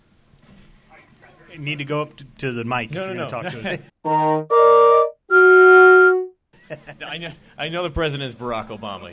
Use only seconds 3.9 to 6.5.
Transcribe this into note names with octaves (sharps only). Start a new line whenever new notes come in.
D#3 A#5
A#4 D5 D#5 D6
F#4 F6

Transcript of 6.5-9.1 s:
us. I know. I know the president is Barack Obama.